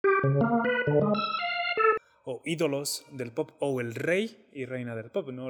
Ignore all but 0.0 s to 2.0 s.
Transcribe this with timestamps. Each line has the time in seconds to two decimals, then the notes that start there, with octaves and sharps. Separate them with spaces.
0.04 G4
0.24 C#3
0.41 A#3
0.65 B4
0.87 D3
1.01 G#3
1.14 E6
1.39 F5
1.77 A4